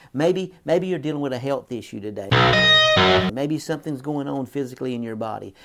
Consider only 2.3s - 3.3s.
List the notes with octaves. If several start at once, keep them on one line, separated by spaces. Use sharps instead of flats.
B1
D#5
F#2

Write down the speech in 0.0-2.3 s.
Maybe maybe you're dealing with a health issue today.